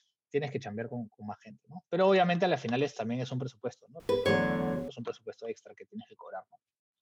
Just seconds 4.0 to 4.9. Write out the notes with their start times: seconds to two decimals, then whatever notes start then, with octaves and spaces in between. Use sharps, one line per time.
4.09 B4
4.25 E2 D3 F#3 A3 C#5